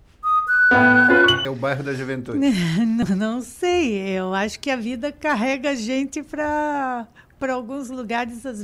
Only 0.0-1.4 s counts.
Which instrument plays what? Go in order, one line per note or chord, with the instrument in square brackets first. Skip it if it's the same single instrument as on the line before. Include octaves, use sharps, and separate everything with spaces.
[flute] D#6
F#6
[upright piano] A2 B3
C#4 F4 B4
C#6 F#7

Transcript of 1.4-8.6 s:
é o bairro da juventude? não, não sei. Eu acho que a vida carrega a gente para para alguns lugares, às